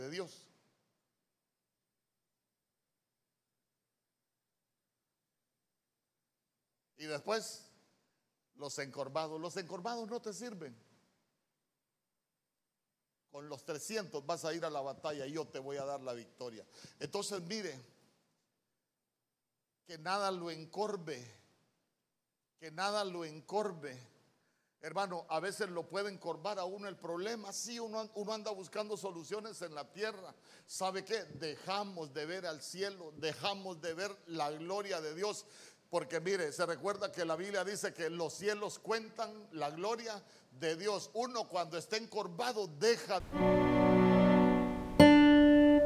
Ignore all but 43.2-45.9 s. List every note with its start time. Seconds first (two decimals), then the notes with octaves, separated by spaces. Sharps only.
43.33 B2 F#3 D4
45.00 D4